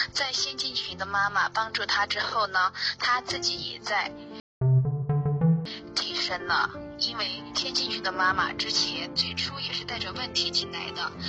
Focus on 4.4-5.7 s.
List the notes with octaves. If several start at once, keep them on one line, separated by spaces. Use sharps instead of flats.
C3
D3
D3
D3
E3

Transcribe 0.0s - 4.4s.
在先进群的妈妈帮助他之后呢，他自己也在